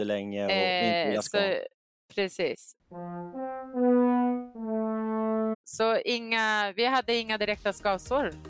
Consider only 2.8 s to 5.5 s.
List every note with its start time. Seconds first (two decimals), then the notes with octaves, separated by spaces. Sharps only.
2.91 F3
3.33 C4
3.74 B3
4.56 A3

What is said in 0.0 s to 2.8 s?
ute länge och eh, inte ska. Precis.